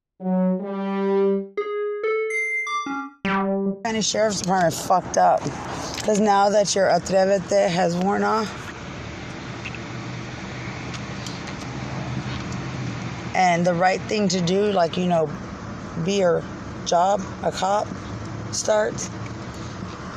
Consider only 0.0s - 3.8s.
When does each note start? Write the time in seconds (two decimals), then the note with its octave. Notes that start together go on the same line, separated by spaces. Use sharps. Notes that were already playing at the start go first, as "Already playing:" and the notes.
0.21 F#3
0.61 G3
1.57 G#4
2.03 A4
2.30 C7
2.67 D6
2.86 C#4
3.25 G3